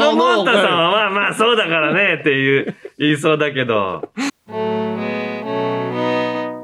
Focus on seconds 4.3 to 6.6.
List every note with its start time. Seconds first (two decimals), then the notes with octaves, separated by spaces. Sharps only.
4.50 A2 F#3 A3
4.98 G#3 B3
5.46 B2 F#3 A3 C#4
5.93 B3 D#4